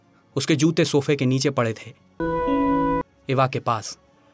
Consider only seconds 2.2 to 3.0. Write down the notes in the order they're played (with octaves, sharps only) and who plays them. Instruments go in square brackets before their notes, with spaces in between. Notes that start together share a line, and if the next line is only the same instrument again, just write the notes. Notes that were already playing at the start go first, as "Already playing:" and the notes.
Already playing: [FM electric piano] E3 E4 [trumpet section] B4
[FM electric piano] C#4